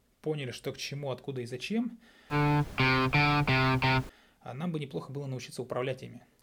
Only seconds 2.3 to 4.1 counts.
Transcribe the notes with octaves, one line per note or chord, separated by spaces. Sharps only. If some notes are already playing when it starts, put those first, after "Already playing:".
Already playing: D3
C3
D3
C3
C3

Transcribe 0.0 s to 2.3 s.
поняли, что к чему, откуда и зачем,